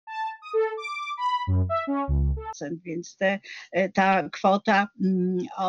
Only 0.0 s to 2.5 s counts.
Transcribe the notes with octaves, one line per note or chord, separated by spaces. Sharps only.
A5
D#6
A4
D6
B5
F#2
E5
C#4
C#2
A4